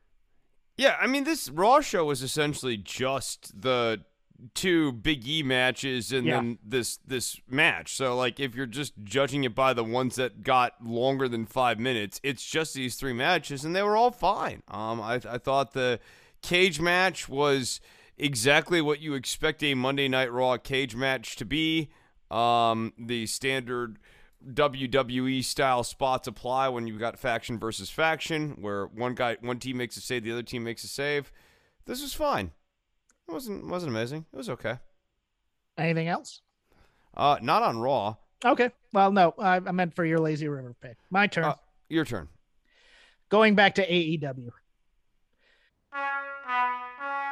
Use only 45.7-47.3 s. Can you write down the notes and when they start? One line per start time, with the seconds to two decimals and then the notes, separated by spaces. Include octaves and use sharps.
45.94 C#4
46.46 B3
47.00 C#4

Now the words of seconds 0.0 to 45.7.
Yeah, I mean, this Raw show was essentially just the two Big E matches and Yeah. then this this match. So like, if you're just judging it by the ones that got longer than five minutes, it's just these three matches, and they were all fine. Um, I I thought the cage match was exactly what you expect a Monday Night Raw cage match to be. Um, the standard WWE style spots apply when you've got faction versus faction, where one guy, one team makes a save, the other team makes a save. This was fine. It wasn't wasn't amazing. It was okay. anything else? Uh, not on Raw. Okay. Well, no, I, I meant for your lazy river pick. My turn. Uh, your turn. Going back to AEW,